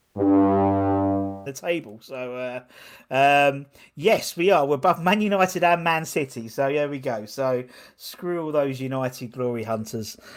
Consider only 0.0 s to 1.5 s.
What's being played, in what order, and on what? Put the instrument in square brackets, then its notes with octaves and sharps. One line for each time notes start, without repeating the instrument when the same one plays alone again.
[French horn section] G2